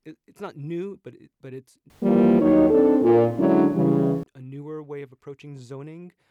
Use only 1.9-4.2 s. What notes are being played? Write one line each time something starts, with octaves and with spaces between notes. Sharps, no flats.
E3 F3 G3 A#3
D#2 D#3 F#3 D#4 C#5
C4 D4 D#4 A4
A#2
D3 F#3 G#3 C#4 D4 E4
C#3 E3 G3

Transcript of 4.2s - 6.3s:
a newer way of approaching zoning